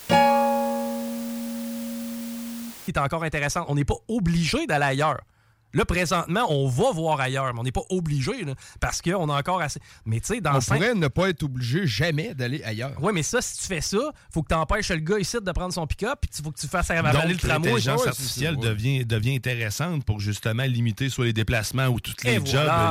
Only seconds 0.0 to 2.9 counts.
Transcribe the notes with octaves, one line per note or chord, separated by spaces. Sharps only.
A#3 C#5 G#5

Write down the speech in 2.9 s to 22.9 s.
est encore intéressante. On n'est pas obligé d'aller ailleurs. Là, présentement, on va voir ailleurs, mais on n'est pas obligé, parce qu'on a encore assez. Mais tu sais, dans On cinq- pourrait ne pas être obligé jamais d'aller ailleurs. Ouais, mais ça, si tu fais ça, faut que tu empêches le gars ici de prendre son pick-up, puis il faut que tu fasses avaler Donc, le tramway. l'intelligence artificielle ouais. devient, devient intéressante pour justement limiter soit les déplacements ou tous les Et jobs, voilà.